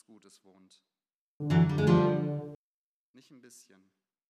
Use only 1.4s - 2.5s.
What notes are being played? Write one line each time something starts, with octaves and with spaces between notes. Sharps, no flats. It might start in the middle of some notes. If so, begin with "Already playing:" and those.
Already playing: D3
E3 F#3
G3
G#3
F3 G3